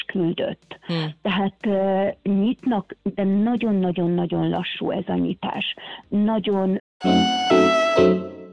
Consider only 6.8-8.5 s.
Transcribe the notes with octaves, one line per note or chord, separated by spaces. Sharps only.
F#2 F#3 A3 C4 D#4 F#5
F#2 F#3 A3 C4 D#4 E5
F#2 F#3 A3 C4 D#4